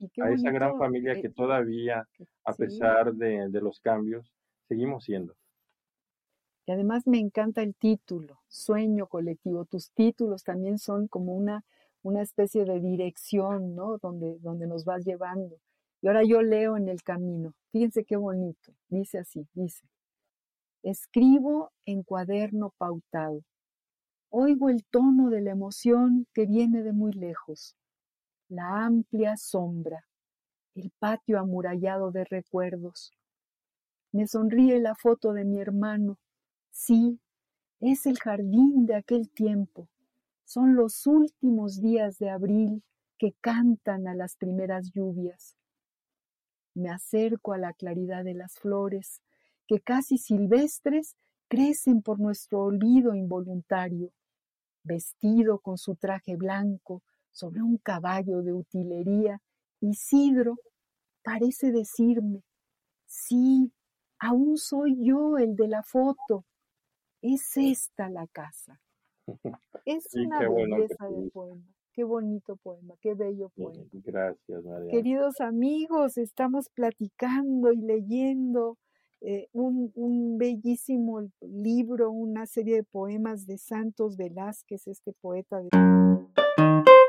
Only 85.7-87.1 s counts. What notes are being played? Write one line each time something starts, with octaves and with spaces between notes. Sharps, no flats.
F#2
D5
D#3
C5